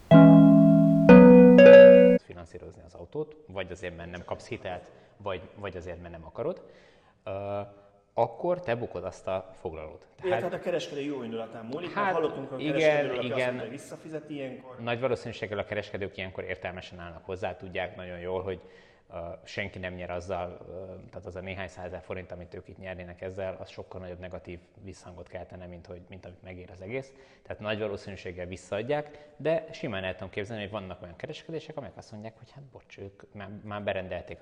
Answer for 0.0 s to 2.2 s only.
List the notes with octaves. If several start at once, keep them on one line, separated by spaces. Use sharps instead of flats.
E3 G#3 C#4 E5
F#3 B3 B4
C#5
B4
C#5